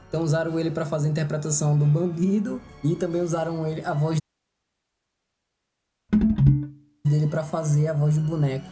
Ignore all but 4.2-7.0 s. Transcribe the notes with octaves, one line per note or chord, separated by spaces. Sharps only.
G#3
A3
D#4
C#3
D4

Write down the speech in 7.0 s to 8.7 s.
dele para fazer a voz do boneco.